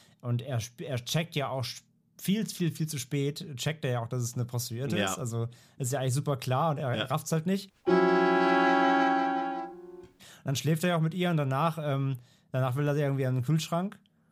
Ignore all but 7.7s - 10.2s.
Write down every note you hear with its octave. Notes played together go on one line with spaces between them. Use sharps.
F3 F#3 C#4 E4 G5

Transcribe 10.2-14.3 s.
Und dann schläft er ja auch mit ihr und danach, ähm, danach will er sie irgendwie an den Kühlschrank.